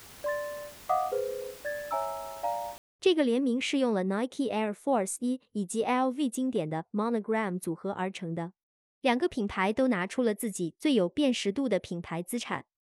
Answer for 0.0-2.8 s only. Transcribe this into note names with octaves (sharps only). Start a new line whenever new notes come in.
D5 C6 A6
D#5 F5 F#5 D6 D#6
G#4 B4 C5
D5 G#6 A6
C#5 E5 G#5 A#5 E6
D5 F5 G#5 A#5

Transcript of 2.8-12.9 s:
这个联名是用了 Nike Air Force 一以及 LV 经典的 Monogram 组合而成的。两个品牌都拿出了自己最有辨识度的品牌资产。